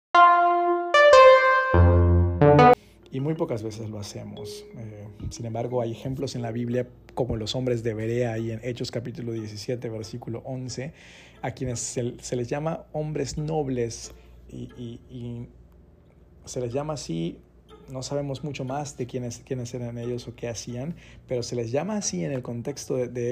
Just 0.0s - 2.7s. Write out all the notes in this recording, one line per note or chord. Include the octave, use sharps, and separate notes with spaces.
F4
D5
C5
F2
D3
B3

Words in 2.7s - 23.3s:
y muy pocas veces lo hacemos. Eh, sin embargo, hay ejemplos en la Biblia como los hombres de Berea y en Hechos capítulo 17, versículo 11, a quienes se, les llama hombres nobles y, se les llama así, no sabemos mucho más de quiénes, eran ellos o qué hacían, pero se les llama así en el contexto de, de